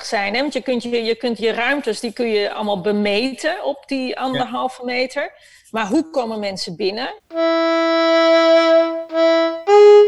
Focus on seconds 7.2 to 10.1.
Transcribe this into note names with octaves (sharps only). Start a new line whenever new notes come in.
E4
E4
G#4